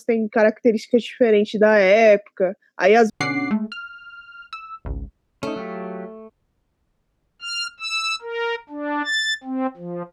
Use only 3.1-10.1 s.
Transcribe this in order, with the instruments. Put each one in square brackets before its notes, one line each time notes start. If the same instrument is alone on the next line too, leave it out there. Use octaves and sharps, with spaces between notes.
[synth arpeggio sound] B2 D3 C#4 F#5 D6 C7
G#3 A3
F6
E6
G#1 C#2
[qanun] A3 [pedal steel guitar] C#4 D#4
[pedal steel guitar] F#3 F4 G4
[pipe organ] F6
E6
A#4
D4
A6
C4
F3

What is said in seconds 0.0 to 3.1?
têm características diferentes da época. Aí, às